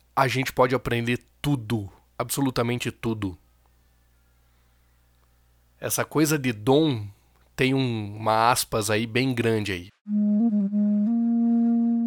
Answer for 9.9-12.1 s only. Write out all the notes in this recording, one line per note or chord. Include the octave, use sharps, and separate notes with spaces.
G#3
A#3
G#3
G3
G#3
A#3